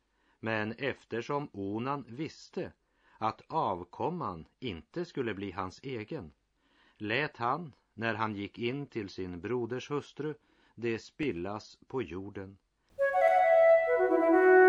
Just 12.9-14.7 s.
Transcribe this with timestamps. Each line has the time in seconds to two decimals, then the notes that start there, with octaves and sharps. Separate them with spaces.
12.99 C#5
13.13 F#5
13.21 E5
13.28 F#5
13.43 E5
13.87 B4
13.98 F#4
14.09 E4
14.20 E4
14.32 F#4